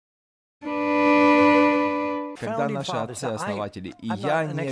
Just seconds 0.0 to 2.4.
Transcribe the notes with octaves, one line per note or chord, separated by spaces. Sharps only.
D4 B4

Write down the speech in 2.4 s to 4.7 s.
когда наши отцы-основатели, и я не